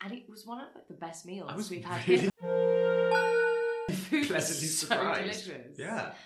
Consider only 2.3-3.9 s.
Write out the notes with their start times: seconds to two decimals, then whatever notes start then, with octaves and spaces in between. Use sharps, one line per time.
2.42 F3 A#4
3.11 A5 F#6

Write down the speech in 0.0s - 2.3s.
And it was one of the best meals Mm. Was we've had really here.